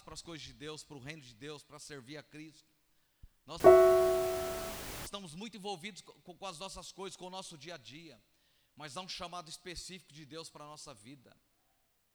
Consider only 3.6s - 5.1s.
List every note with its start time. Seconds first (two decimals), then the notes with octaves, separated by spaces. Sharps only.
3.64 F#4 E5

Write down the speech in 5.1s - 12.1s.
estamos muito envolvidos com, com as nossas coisas, com o nosso dia a dia. Mas há um chamado específico de Deus para a nossa vida.